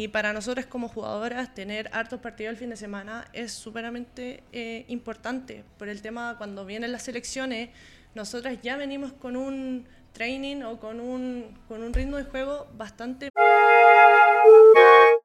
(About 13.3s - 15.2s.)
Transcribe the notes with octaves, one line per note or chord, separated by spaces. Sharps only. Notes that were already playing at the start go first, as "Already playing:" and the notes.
G#4 A#4 F5 G#5
A4
F#4 A#4 C5 D#5 G#5 C#6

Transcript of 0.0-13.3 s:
Y para nosotros como jugadoras, tener hartos partidos el fin de semana es súperamente eh, importante, por el tema cuando vienen las selecciones, nosotras ya venimos con un training o con un, con un ritmo de juego bastante